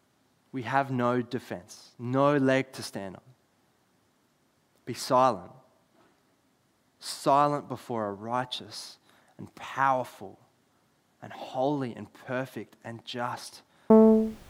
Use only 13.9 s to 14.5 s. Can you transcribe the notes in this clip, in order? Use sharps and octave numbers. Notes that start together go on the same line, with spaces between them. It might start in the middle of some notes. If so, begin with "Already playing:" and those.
Already playing: A3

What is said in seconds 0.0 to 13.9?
We have no defense, no leg to stand on. Be silent. Silent before a righteous and powerful and holy and perfect and just